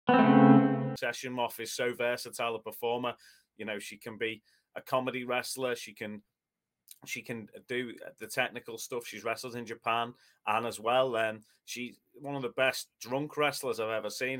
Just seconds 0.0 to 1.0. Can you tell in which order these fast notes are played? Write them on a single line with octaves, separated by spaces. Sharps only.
B3 C4 A3 C#3